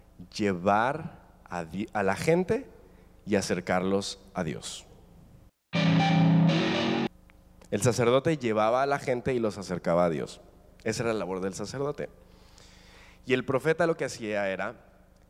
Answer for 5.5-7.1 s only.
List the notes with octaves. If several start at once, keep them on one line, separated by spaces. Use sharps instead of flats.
E3 G3 C#4 D5
G5
F#3 A#3 C#4 E4 C#5
D5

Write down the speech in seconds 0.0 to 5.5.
llevar a, la gente y acercarlos a Dios.